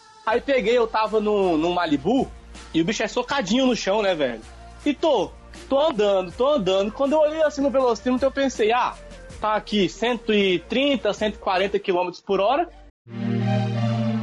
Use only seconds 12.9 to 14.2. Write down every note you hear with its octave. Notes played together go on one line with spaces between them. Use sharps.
A#2 G3 A#3
D#5 G5
A#2 A3 D5 F5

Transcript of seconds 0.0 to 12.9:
Aí peguei, eu tava no, no Malibu, e o bicho é socadinho no chão, né, velho? E tô, tô andando, tô andando. Quando eu olhei assim no velocímetro, eu pensei, ah, tá aqui 130, 140 km por hora.